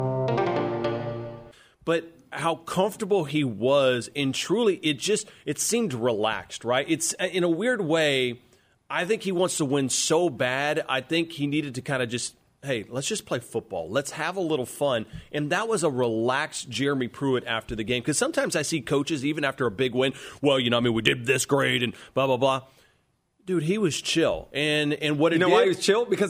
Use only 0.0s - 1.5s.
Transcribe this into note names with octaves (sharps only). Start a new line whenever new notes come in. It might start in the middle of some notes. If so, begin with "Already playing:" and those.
Already playing: C3 G3 G4
A#2 A#3 A#4
G3 G4
F3 F4
D3 D4
D3 D4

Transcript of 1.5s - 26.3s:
But how comfortable he was and truly it just it seemed relaxed right? It's in a weird way i think he wants to win so bad i think he needed to kind of just hey let's just play football. Let's have a little fun. And that was a relaxed jeremy pruitt after the game. Because sometimes i see coaches even after a big win well you know i mean we did this great and blah blah blah Dude, he was chill, and and what you know did, why he was chill because